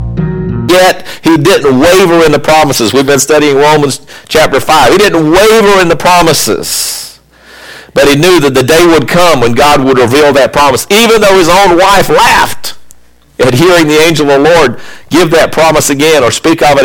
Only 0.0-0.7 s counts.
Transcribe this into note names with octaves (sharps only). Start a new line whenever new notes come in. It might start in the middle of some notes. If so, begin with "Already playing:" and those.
Already playing: A#1 A#2
D#3 F#3
A#2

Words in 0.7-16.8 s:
Yet, he didn't waver in the promises. We've been studying Romans chapter 5. He didn't waver in the promises. But he knew that the day would come when God would reveal that promise, even though his own wife laughed at hearing the angel of the Lord give that promise again or speak of it